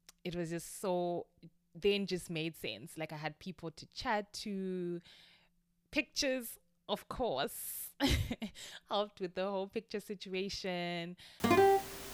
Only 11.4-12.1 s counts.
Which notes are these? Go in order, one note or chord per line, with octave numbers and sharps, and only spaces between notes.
A#3
F4
G4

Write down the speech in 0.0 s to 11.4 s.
it was just so then just made sense. Like i had people to chat to pictures of course. Helped with the whole picture situation